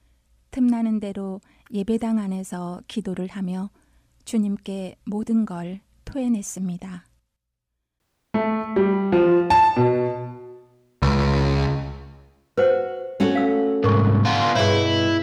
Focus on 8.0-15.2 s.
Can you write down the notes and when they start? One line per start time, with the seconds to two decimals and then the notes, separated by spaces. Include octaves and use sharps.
8.34 A3
8.76 G3
9.12 F3
9.50 A5
9.76 B2
11.02 C#2
12.57 F#4 B4 C5 F#5
13.20 A3 C#4 F#4
13.35 F5 E6
13.84 C2 G#2 A#4 C#6
14.25 B3 F4 C6
14.55 G2 B2 E4 G#4 C#5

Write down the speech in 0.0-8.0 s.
틈나는 대로 예배당 안에서 기도를 하며 주님께 모든 걸 토해냈습니다.